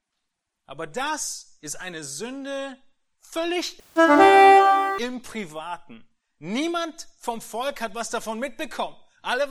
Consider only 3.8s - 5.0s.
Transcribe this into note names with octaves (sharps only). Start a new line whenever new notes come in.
E4
D4
G4